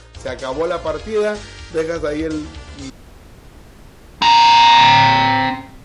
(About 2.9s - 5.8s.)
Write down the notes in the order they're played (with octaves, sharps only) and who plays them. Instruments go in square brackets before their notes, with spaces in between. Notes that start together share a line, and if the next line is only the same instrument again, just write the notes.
[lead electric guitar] C4 A#5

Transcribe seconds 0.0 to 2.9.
se acabó la partida, dejas ahí el,